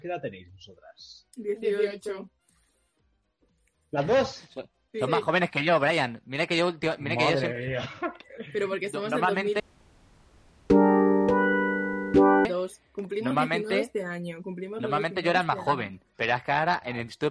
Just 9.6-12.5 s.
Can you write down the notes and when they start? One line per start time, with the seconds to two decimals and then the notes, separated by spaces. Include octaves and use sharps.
10.70 G3 D4 G4 G#4 A#4
11.29 B4
12.14 D4 G4 B4